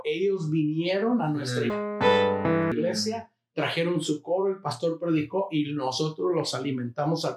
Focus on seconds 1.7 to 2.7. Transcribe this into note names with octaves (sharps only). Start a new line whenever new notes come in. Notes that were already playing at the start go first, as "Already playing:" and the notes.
Already playing: G#3
G2 A4 B4
E3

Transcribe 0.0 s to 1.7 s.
ellos vinieron a nuestra Mm.